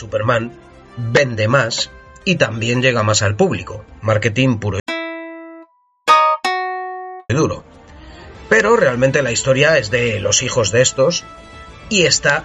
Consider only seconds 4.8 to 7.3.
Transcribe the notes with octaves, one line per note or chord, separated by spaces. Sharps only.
E4
C#5 D#5 A#5 D#6
F#4